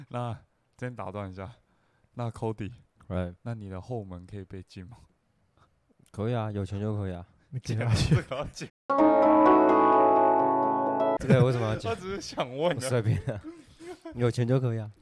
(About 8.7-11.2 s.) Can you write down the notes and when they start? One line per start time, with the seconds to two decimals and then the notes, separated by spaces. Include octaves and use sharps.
8.90 C#4
8.98 A2 D#4
9.22 A3 E4
9.45 E3 F#4
9.69 A2 G#4
9.92 A2
10.16 A3
10.39 C#3
10.63 A3
10.86 E3
11.00 E5